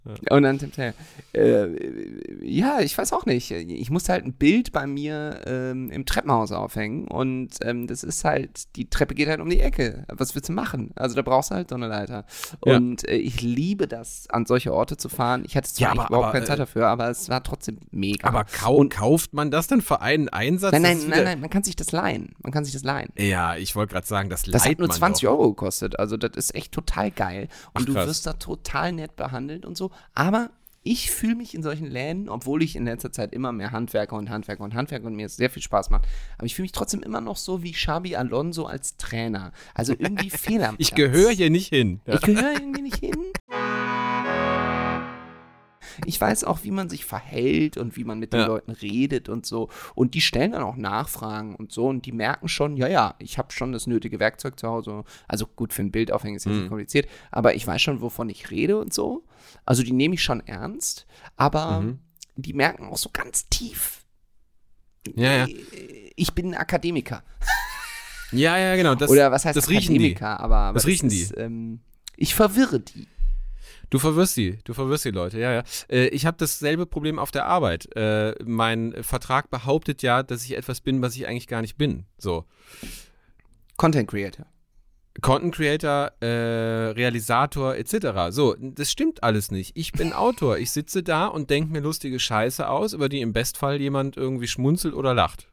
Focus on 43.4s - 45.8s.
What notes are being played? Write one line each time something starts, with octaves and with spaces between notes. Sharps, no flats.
B2 G#3 B3 B4
B4
E2 B2 G#3 C#5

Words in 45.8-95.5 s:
Ich weiß auch, wie man sich verhält und wie man mit den Ja. Leuten redet und so. Und die stellen dann auch Nachfragen und so. Und die merken schon, ja, ja, ich habe schon das nötige Werkzeug zu Hause. Also gut, für ein Bild aufhängen ist jetzt Mhm. nicht kompliziert. Aber ich weiß schon, wovon ich rede und so. Also die nehme ich schon ernst. Aber Mhm. Die merken auch so ganz tief. Ja, ja. Ich bin ein Akademiker. Ja, ja, genau. Das, Oder was heißt das riechen die. Akademiker? Aber, aber Das riechen ist, Ähm, ich verwirre die. Du verwirrst die, du verwirrst die Leute, ja, ja. Äh, ich habe dasselbe Problem auf der Arbeit. Äh, mein Vertrag behauptet ja, dass ich etwas bin, was ich eigentlich gar nicht bin. So. Content Creator. Content Creator, äh, Realisator etc. So, das stimmt alles nicht. Ich bin Autor. Ich sitze da und denke mir lustige Scheiße aus, über die im Bestfall jemand irgendwie schmunzelt oder lacht.